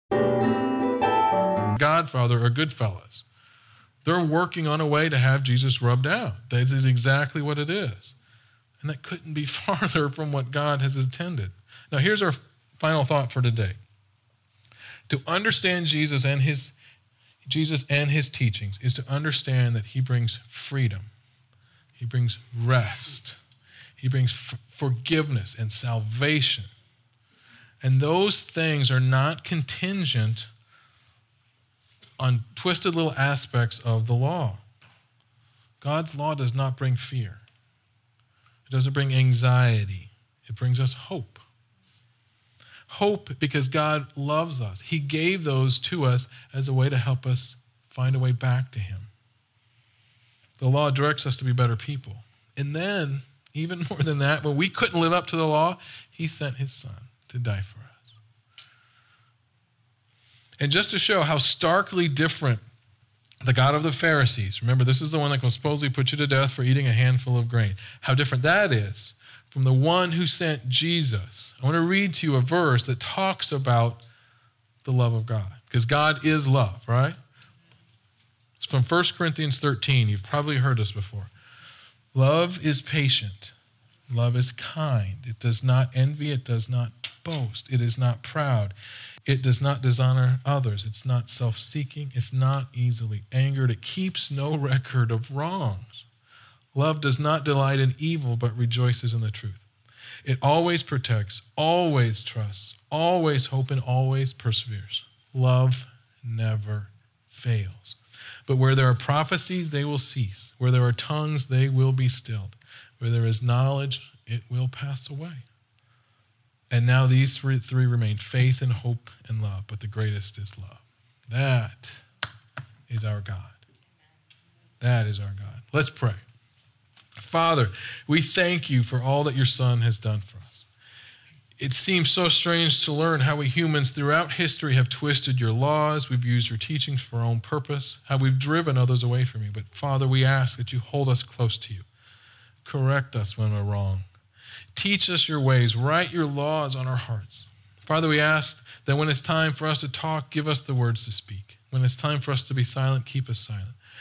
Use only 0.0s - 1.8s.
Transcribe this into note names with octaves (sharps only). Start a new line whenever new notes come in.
D#2 B2 G#3 D4 G4 C5
A#3 C4 D4 E4 G4
E4 G4 B4
E4 A4 G5 A5
F#3 D5
G#2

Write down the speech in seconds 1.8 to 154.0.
Godfather or Goodfellas. They're working on a way to have Jesus rubbed out. That is exactly what it is. And that couldn't be farther from what God has intended. Now, here's our final thought for today. To understand Jesus and his Jesus and his teachings is to understand that he brings freedom. He brings rest. He brings f- forgiveness and salvation. And those things are not contingent on twisted little aspects of the law. God's law does not bring fear, it doesn't bring anxiety, it brings us hope. Hope because God loves us. He gave those to us as a way to help us find a way back to Him. The law directs us to be better people. And then even more than that, when we couldn't live up to the law, he sent his son to die for us. And just to show how starkly different the God of the Pharisees, remember, this is the one that supposedly put you to death for eating a handful of grain, how different that is from the one who sent Jesus. I want to read to you a verse that talks about the love of God, because God is love, right? It's from 1 Corinthians 13. You've probably heard this before. Love is patient. Love is kind. It does not envy. It does not boast. It is not proud. It does not dishonor others. It's not self seeking. It's not easily angered. It keeps no record of wrongs. Love does not delight in evil, but rejoices in the truth. It always protects, always trusts, always hopes, and always perseveres. Love never fails. But where there are prophecies, they will cease. Where there are tongues, they will be stilled. Where there is knowledge, it will pass away. And now these three, three remain faith and hope and love, but the greatest is love. That is our God. That is our God. Let's pray. Father, we thank you for all that your Son has done for us it seems so strange to learn how we humans throughout history have twisted your laws, we've used your teachings for our own purpose, how we've driven others away from you. But Father, we ask that you hold us close to you. Correct us when we're wrong. Teach us your ways, write your laws on our hearts. Father, we ask that when it's time for us to talk, give us the words to speak. When it's time for us to be silent, keep us silent.